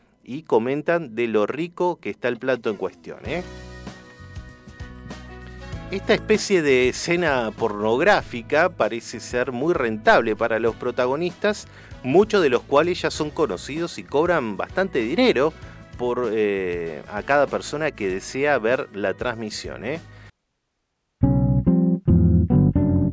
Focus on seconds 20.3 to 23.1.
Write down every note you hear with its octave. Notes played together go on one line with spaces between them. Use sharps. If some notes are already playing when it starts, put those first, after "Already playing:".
B1 C#3 C#4
F3 G3 C4
E2 G#2 F3
G1 D3 F#3 B3
F1 F#2 D4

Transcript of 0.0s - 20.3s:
y comentan de lo rico que está el plato en cuestión. Esta especie de escena pornográfica parece ser muy rentable para los protagonistas, muchos de los cuales ya son conocidos y cobran bastante dinero por eh, a cada persona que desea ver la transmisión. ¿eh?